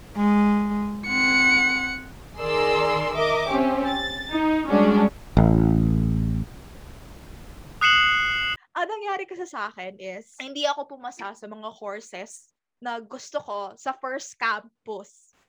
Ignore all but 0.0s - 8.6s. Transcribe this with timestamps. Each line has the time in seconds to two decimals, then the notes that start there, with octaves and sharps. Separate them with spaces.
0.16 G#3
1.08 C4 F#5 C#7
2.40 D#3 G#4 A#4 D5 C6 E6
3.16 A#4 D#5 E5 D6
3.50 C4 C#4 G4
3.87 A6
4.32 D#4
4.69 G3 G#3 C#4 D4 F#4
5.37 A1
7.81 D#6 F#6 C7 C#7 E7 F#7